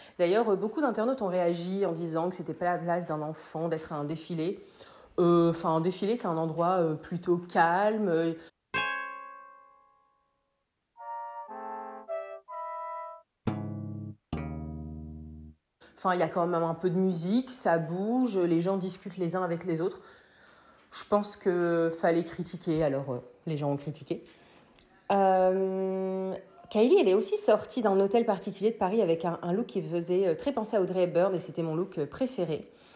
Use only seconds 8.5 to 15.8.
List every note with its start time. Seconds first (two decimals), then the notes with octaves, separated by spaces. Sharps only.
8.74 C5 C#5 G#5
10.98 D5 F5 A#5
11.48 A3 C4 G#4 G5 A5
12.07 G4 D5 E5
12.50 D#5 E5 B5
13.47 G#2 C#3 E3
14.32 D#2 C#3